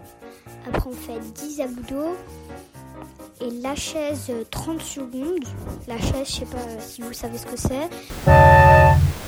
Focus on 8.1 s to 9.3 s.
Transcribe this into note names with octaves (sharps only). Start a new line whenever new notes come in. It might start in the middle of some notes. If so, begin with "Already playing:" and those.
F1 D2 F#3 D#5 A5